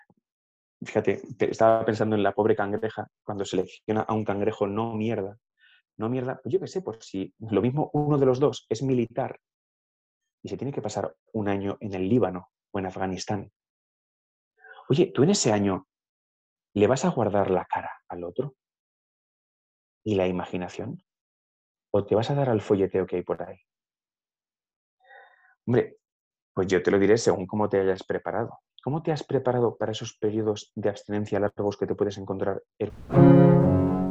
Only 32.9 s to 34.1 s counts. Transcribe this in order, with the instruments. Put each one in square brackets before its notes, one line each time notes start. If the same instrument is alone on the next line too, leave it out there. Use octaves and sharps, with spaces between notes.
[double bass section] C#3 F3
F#2